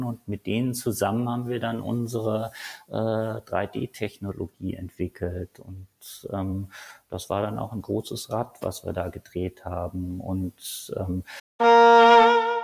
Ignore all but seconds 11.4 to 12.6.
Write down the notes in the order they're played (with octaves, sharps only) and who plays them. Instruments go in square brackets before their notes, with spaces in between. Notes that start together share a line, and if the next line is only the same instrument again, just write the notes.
[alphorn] A#3 [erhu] A#4